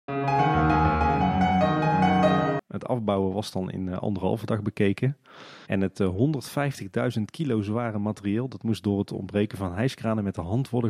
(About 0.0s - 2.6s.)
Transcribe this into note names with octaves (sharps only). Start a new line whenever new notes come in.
C#3
C#3 G#5
D#3 F#5
D#2
D#2 G#5
D#2
C#3 G#5
F#2
F#5
F#2
F#5
F#2
D#3 D#5
D#3
G#5
F#2
F#5
D#3
C#3 D#5
C#3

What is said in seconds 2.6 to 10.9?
Het afbouwen was dan in uh, anderhalve dag bekeken. En het uh, 150.000 kilo zware materieel, dat moest door het ontbreken van hijskranen met de hand worden